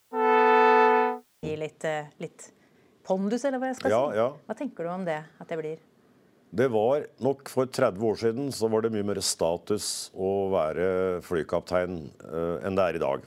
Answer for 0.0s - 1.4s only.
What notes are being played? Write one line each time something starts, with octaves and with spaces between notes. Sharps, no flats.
B3 A4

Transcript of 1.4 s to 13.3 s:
gir litt, eh, litt, pondus, eller hva jeg skal ja, si. Ja. Hva tenker du om det, at det blir? Det var nok For 30 år siden så var det mye mer status å være flykaptein uh, enn det er i dag.